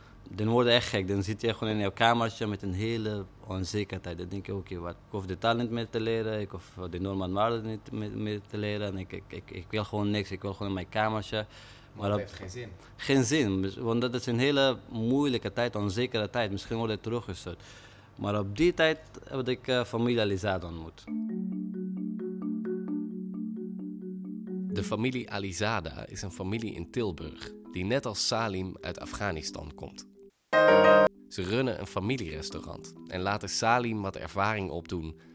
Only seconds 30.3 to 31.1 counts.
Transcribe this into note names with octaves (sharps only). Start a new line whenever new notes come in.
D#3 C5 D#5
G2 A#4 C#5
C5 D#5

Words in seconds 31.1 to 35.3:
Ze runnen een familierestaurant en laten Salim wat ervaring opdoen